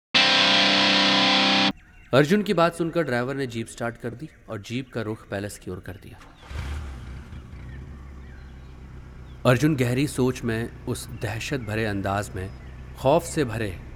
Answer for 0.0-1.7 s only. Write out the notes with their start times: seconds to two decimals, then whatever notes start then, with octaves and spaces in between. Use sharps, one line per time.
0.15 G2 C4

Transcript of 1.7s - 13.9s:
अर्जुन की बात सुनकर ड्राइवर ने जीप स्टार्ट कर दी और जीप का रुख पैलेस की ओर कर दिया। अर्जुन गहरी सोच में, उस दहशत भरे अंदाज में, खौफ से भरे